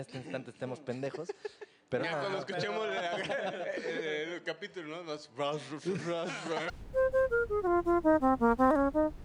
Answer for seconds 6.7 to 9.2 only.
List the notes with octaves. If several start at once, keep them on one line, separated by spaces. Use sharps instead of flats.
C5
C5
A#4
G#4
F#4
F4
F4
D#4
C4
A#3
C4
D#4
C#4
D#4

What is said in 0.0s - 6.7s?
este instante estemos pendejos. Pero Ya no, cuando no, escuchemos el, el capítulo, ¿no?